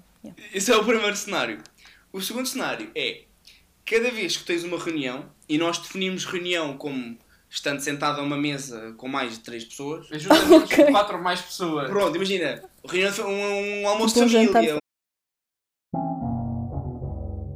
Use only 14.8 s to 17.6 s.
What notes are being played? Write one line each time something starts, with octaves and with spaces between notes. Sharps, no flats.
E3 C4 C#4
F#1 E2 B2 A#3
E1 C#2 C#3
E1 B2
F#1 C#2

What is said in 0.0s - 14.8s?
Yeah. esse é o primeiro cenário. O segundo cenário é, cada vez que tens uma reunião, e nós definimos reunião como estando sentado a uma mesa com mais de três pessoas, Ajuda-me Ok. com quatro ou mais pessoas. pronto, imagina, reunião de, um, um almoço Tipo um de família, jantar de- um, Um